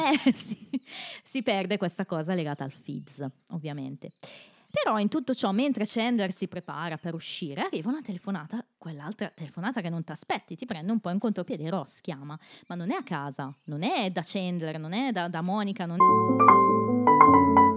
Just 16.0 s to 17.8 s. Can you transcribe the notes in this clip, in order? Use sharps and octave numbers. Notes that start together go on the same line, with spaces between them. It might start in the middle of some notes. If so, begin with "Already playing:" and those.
Already playing: F#3 C6
A2
C4
D6
G3 C6
A2
B3
D3 B5
C6
F#2
B5
A3
B5